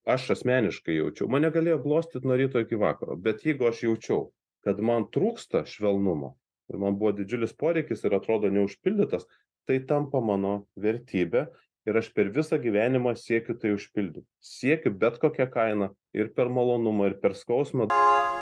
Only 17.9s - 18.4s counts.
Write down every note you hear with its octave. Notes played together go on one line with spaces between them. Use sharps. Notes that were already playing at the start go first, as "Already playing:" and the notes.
Already playing: F4 G#4 C#5 F5